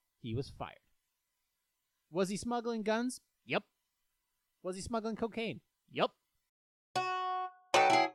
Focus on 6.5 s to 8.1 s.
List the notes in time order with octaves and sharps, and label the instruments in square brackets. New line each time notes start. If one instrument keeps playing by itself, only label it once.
[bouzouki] F#4
[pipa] F#3 [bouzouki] D#4 A4 B4 [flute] G5
[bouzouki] E4 G#4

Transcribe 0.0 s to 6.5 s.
He was fired. Was he smuggling guns? Yep. Was he smuggling cocaine? Yep.